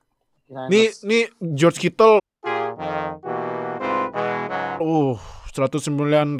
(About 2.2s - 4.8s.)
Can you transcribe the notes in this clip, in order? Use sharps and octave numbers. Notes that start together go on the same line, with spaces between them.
A#2 F4 G4 G#4
F2 D#3
B2 E3 A#3 F#4 G4
C2 G#2 C4 F4 B4 C5
B2 E3 G#3
C#2 G#2 F#3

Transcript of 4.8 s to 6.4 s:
uh, 109